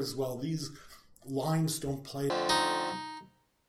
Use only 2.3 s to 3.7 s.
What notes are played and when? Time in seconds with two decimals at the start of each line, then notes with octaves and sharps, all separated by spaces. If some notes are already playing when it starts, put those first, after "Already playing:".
Already playing: F2 D3 A3 C4
2.49 D#4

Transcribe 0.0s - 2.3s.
as well. These lines don't play